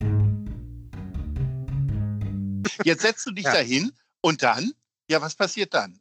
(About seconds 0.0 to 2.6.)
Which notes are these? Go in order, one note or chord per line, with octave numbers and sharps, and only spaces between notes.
G#2
G#3
A#1
F#2
D2
C3
C#3
G#2
G2